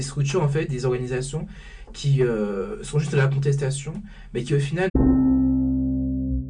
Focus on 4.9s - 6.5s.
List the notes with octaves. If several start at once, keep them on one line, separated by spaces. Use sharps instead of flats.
C2 C4